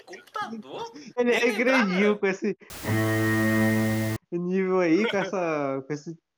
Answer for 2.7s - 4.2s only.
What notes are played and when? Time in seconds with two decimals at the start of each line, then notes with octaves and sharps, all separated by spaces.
2.84 A2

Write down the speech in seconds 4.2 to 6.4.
nível aí, com, essa, com esse